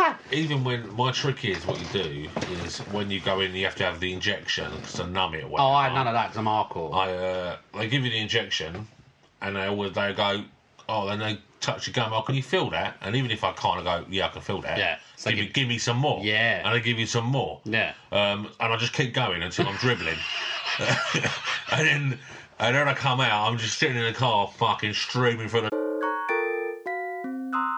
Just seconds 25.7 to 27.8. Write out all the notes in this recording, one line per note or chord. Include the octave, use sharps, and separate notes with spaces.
D#4 A4 C5 C#5
A#5 C#6 F#6 G#6
F4 A4 A#4 G5 A6 D7
F#4 F5 B6
C4
A#5 C6 D#6 E6 F#6